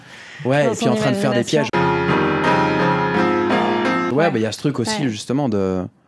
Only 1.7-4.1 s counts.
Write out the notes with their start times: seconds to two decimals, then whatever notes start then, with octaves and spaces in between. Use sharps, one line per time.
1.73 F2 C#3 F3
2.08 G1 F2 D#3 G3
2.44 F2 C#3 G3 C4 D#4
2.79 F2 C#3 F3 C4
3.14 G#2 F3 C4
3.50 A#1 G#2 F3 A#3
3.85 F3 C4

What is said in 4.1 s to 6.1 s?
Ouais, ouais. bah, il y a ce truc aussi Ouais. justement de